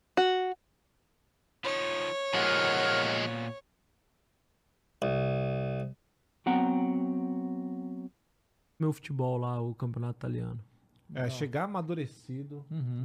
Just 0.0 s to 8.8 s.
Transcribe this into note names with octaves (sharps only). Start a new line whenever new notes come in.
F#4
F3 D#4 C#5
D#2 A#2 F3 G#3 B3 F#5 F6
C2
F#3 B3 C4 F#5 G5 A#5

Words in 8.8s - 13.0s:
meu futebol lá, o campeonato italiano. É, chegar amadurecido, Uhum.